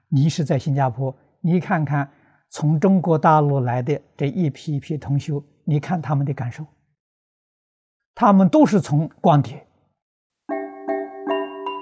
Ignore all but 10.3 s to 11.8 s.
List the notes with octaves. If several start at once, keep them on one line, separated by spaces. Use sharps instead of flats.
D4 G4 E5 G5
D4 G4 E5 G5
D4 G4 E5 B5
B5